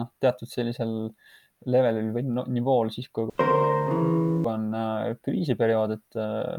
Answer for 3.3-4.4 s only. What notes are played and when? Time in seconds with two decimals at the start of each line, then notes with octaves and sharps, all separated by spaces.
3.39 D2 A#4 C5
3.87 C#3 E3